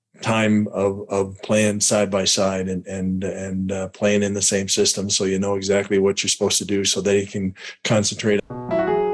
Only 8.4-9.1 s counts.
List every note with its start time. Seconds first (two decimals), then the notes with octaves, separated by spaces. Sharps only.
8.50 B2
8.69 F#3 E4
8.79 F#4
8.87 F#3 G#4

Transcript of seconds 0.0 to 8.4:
time of of playing side by side and and and uh, playing in the same system, so you know exactly what you're supposed to do, so that you can concentrate